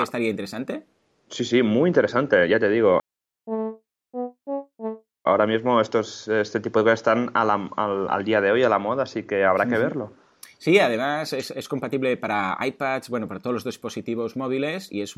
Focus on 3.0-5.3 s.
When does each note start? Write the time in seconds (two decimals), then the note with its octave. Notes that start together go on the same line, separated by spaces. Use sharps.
3.48 A3
4.14 B3
4.47 C#4
4.81 A3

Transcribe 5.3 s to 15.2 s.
Ahora mismo estos, este tipo de cosas están a la, al, al, día de hoy a la moda, así que habrá que verlo. Sí, además es, es, compatible para iPads, bueno, para todos los dispositivos móviles y es